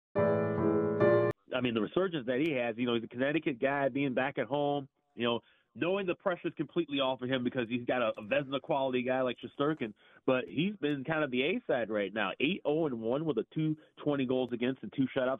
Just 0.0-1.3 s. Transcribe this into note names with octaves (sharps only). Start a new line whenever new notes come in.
A2 E3 G#3 D5
A2 E3 G#3
A#2 F3 G#3 D5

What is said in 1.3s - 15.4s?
I mean, the resurgence that he has. You know, he's a Connecticut guy, being back at home. You know, knowing the pressure's completely off of him because he's got a, a Vezina quality guy like Shesterkin, but he's been kind of the A side right now. Eight zero oh and one with a two twenty goals against and two shutouts.